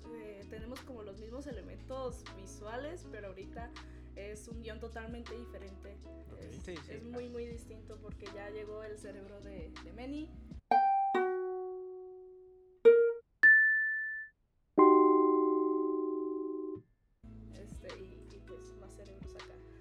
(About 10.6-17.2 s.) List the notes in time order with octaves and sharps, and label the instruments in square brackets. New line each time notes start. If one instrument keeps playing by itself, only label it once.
[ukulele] G5
F#4
A#4
[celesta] A6
[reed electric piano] D#4 F#4 G4 C6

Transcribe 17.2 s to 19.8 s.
este, y, y pues más cerebros acá